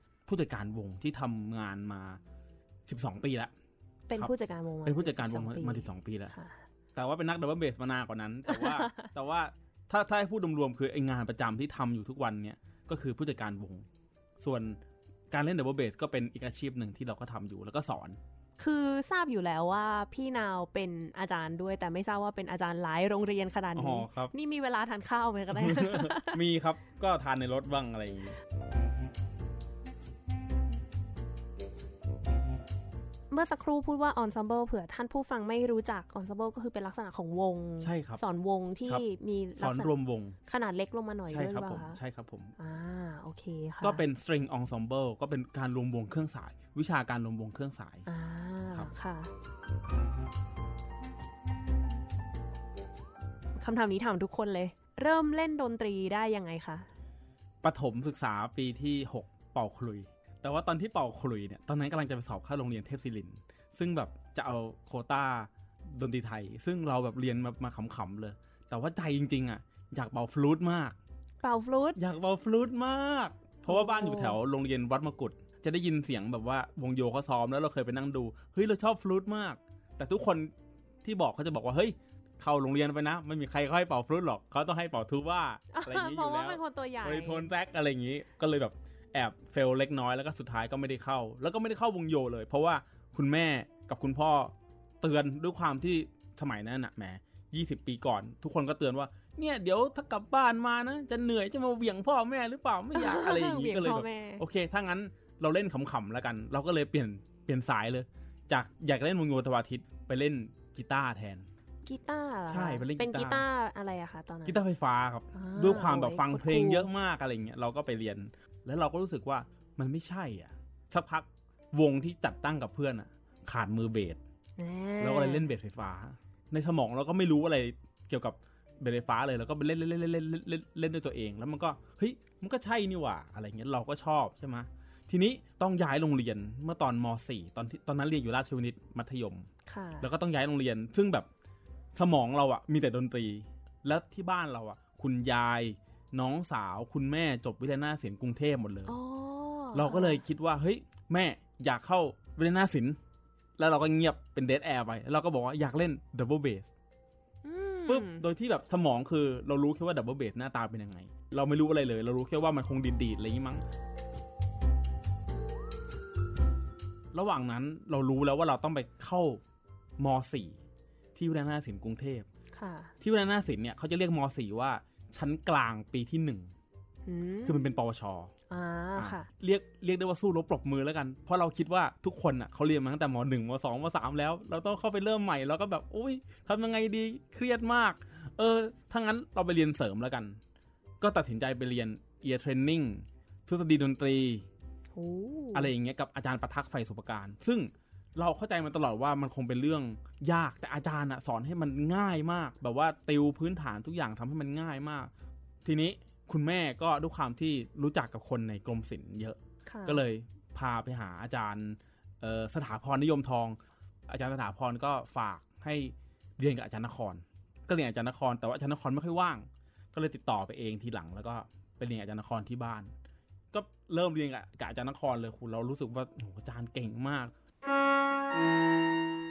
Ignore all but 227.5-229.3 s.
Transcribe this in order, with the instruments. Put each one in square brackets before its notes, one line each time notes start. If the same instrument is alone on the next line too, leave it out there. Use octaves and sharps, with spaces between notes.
[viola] C#4
E3 A#5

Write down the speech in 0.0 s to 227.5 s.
ผู้จัดการวงที่ทำงานมา 12 ปีแล้ว เป็นครับผู้จัดการวงเป็นผู้จัดการวงมา 12 ปีมา12ปีแล้วค่ะ แต่ว่าเป็นนักดับเบิลเบสมานานกว่านั้น แต่ว่าแต่ว่าถ้าถ้าให้พูดรวมๆคือไอ้งานประจำที่ทำอยู่ทุกวันเนี่ยก็คือผู้จัดการวงส่วนการเล่นดับเบิลเบสก็เป็นอีกอาชีพหนึ่งที่เราก็ทำอยู่แล้วก็สอนคือทราบอยู่แล้วว่าพี่นาวเป็นอาจารย์ด้วย แต่ไม่ทราบว่าเป็นอาจารย์หลายโรงเรียนขนาดนี้อ๋อครับนี่มีเวลาทานข้าวไหมก็ได้มีครับก็ทานในรถบ้างอะไรอย่างงี้ เมื่อสักครู่พูดว่า ensemble เผื่อท่านผู้ฟังไม่รู้จัก ensemble ก็คือเป็นลักษณะของวง ใช่ครับสอนวงที่ครับมีสลัอกนษรวณะมวง ขนาดเล็กลงมาหน่อยใช่ด้วยหครืรับอเปผมล่าคะใช่ครับผมอ่าโอเค ค่ะก็เป็น string ensemble ก็เป็นการรวมวงเครื่องสาย วิชาการรวมวงเครื่องสายอ่า ครับค่ะคำถามนี้ถามทุกคนเลยเริ่มเล่นดนตรีได้ยังไงคะปฐมศึกษาปีที่ 6 เป่าคลุย แต่ว่าตอนที่เป่าคลุยเนี่ย ตอนนั้นกำลังจะไปสอบเข้าโรงเรียนเทพศิรินทร์ซึ่งแบบจะเอาโควต้าดนตรีไทย ซึ่งเราแบบเรียนมามาขำๆเลยแต่ว่าใจจริงๆอะอยากเป่าฟลูตมากเป่าฟลูตอยากเป่าฟลูตมากเพราะว่าบ้านอยู่แถวโรงเรียนวัดมกุฏจะได้ยินเสียงแบบว่าวงโยเขาซ้อมแล้วเราเคยไปนั่งดู เฮ้ยเราชอบฟลูตมากแต่ทุกคนที่บอกเขาจะบอกว่าเฮ้ยเข้าโรงเรียนไปนะไม่มีใครเขาให้เป่าฟลูตหรอกเขาต้องให้เป่าทูบ้าอะไรอย่างนี้อเพราะยู่ว่าแล้วเป็นคนตัวใหญ่บริโทนแซกอะไรอย่างนี้ ก็เลยแบบแอบเฟลเล็กน้อยแล้วก็สุดท้ายก็ไม่ได้เข้า แล้วก็ไม่ได้เข้าวงโยเลย เพราะว่าคุณแม่กับคุณพ่อเตือนด้วยความที่สมัยนั้นน่ะแหม 20 ปีก่อน ทุกคนก็เตือนว่า เนี่ยเดี๋ยวถ้ากลับบ้านมานะ จะเหนื่อยจะมาเหวี่ยงพ่อแม่หรือเปล่าไม่อยากอะไรอย่างนี้หวี่ก็เลยพ่แบอบแม่โอเค ถ้างั้นเราเล่นขำๆแล้วกัน เราก็เลยเปลี่ยนเปลี่ยนสายเลยจากอยากเล่นวงโยธวาทิตไปเล่นกีตาร์แทน กีตาร์หรอคะใช่ไปเล่นเป็นกีตาร์กีตาร์อะไรอะคะตอนนั้นกีตาร์ไฟฟ้าครับอ่าด้วยความแบบโอ้ยฟังโคตรเพลง cool เยอะมากอะไรเงี้ยเราก็ไปเรียน แล้วเราก็รู้สึกว่ามันไม่ใช่อะสักพักวงที่จัดตั้งกับเพื่อนอะขาดมือเบสแน่เราก็เลยเล่นเบสไฟฟ้าในสมองเราก็ไม่รู้อะไรเกี่ยวกับเบสไฟฟ้าเลยเราก็ไปเล่นเล่นเล่นเล่นเล่นเล่นเล่นด้วยตัวเอง แล้วมันก็เฮ้ยมันก็ใช่นี่หว่าอะไรเงี้ยเราก็ชอบใช่ไหม ทีนี้ต้องย้ายโรงเรียนเมื่อตอนม .4 ตอนที่ตอนนั้นเรียนอยู่ราชวินิตมัธยม ค่ะแล้วก็ต้องย้ายโรงเรียน ซึ่งแบบสมองเราอะมีแต่ดนตรีแล้วที่บ้านเราอะคุณยายน้องสาวคุณแม่จบวิทยาศิลป์กรุงเทพหมดเลยอ๋อเราก็เลยคิดว่าเฮ้ยแม่อยากเข้าวิทยาศิลป์ แล้วเราก็เงียบเป็น dead air ไปเราก็บอกว่าอยากเล่นดับเบิลเบส อืมปุ๊บโดยที่แบบสมองคือเรารู้แค่ว่าดับเบิลเบสหน้าตาเป็นยังไงเราไม่รู้อะไรเลย เรารู้แค่ว่ามันคงดีดๆอะไรอย่างนี้มั้งระหว่างนั้นเรารู้แล้วว่าเราต้องไปเข้าม 4ที่วิทยาศิลป์กรุงเทพ ค่ะที่วิทยาศิลป์เนี่ยเขาจะเรียกม .4 ว่า ชั้นกลางปีที่หนึ่งอืมคือมันเป็นปวชอ่าอะค่ะ เรียกเรียกได้ว่าสู้รบปรบมือแล้วกัน เพราะเราคิดว่าทุกคนอะเขาเรียนมาตั้งแต่มหนึ่งมสองมสามแล้ว เราต้องเข้าไปเริ่มใหม่เราก็แบบอุ้ยทำยังไงดีเครียดมากเออถ้างั้นเราไปเรียนเสริมแล้วกันก็ตัดสินใจไปเรียน ear training ทฤษฎีดนตรีโอ้อะไรอย่างเงี้ยกับอาจารย์ประทักษ์ไฟสุปการ ซึ่งเราเข้าใจมาตลอดว่ามันคงเป็นเรื่องยากแต่อาจารย์อะสอนให้มันง่ายมาก แบบว่าติวพื้นฐานทุกอย่างทำให้มันง่ายมากทีนี้คุณแม่ก็ด้วยความที่รู้จักกับคนในกรมศิลป์เยอะค่ะก็เลยพาไปหาอาจารย์เอ่อสถาพรนิยมทองอาจารย์สถาพรก็ฝากให้เรียนกับอาจารย์นครก็เรียนอาจารย์นคร แต่ว่าอาจารย์นครไม่ค่อยว่างก็เลยติดต่อไปเองทีหลังแล้วก็ไปเรียนกับอาจารย์นครที่บ้านก็เริ่มเรียนกับกับอาจารย์นครเลยคุณเรารู้สึกว่าโอ้โหอาจารย์เก่งมาก